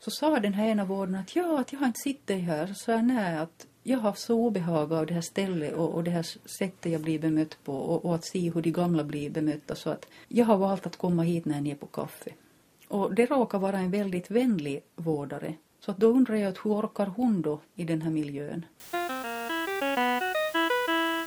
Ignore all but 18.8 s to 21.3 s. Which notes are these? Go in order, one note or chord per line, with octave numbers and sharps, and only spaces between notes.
F4
C4
A#3
E4
G4
C#4
B3
F#4
D#5
E4
B4
E4